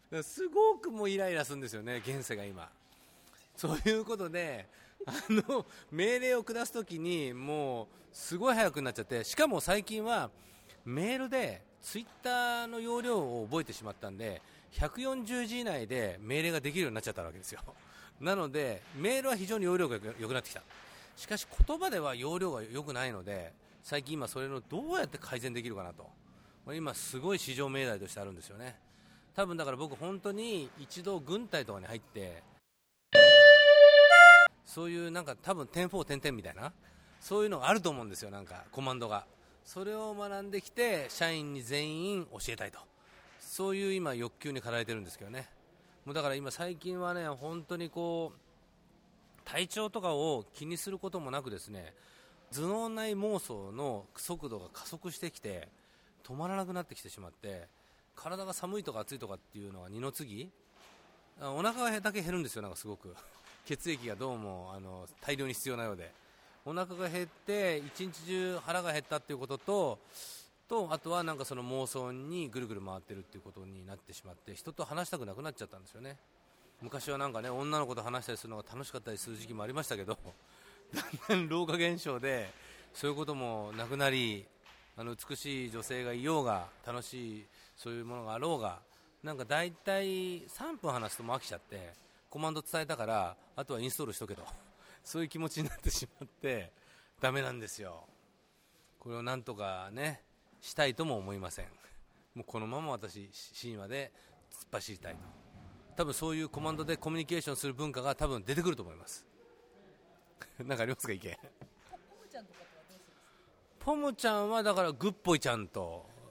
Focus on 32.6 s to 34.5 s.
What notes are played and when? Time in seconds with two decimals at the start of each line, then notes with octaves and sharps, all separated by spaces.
33.15 D5
34.11 F5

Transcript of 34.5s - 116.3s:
そういうなんか多分点4点々みたいな そういうのがあると思うんですよなんかコマンドが。それを学んできて社員に全員教えたいと。そういう今欲求に駆られてるんですけどね。もうだから今最近はね本当にこう体調とかを気にすることもなくですね頭脳内妄想の速度が加速してきて止まらなくなってきてしまって体が寒いとか暑いとかっていうのが二の次。お腹だけ減るんですよなんかすごく。血液がどうもあの大量に必要なようで。お腹が減って一日中腹が減ったっていうことととあとはなんかその妄想にぐるぐる回ってるっていうことになってしまって人と話したくなくなっちゃったんですよね。昔はなんかね女の子と話したりするのが楽しかったりする時期もありましたけどだんだん老化現象でそういうこともなくなりあの美しい女性がいようが楽しいそういうものがあろうが なんか大体3分話すとも飽きちゃって コマンド伝えたからあとはインストールしとけと。そういう気持ちになってしまってダメなんですよ。これをなんとかねしたいとも思いません。もうこのまま私神話で突っ走りたいと。多分そういうコマンドでコミュニケーションする文化が多分出てくると思います。なんかありますか意見ポムちゃんはだからグッポイちゃんと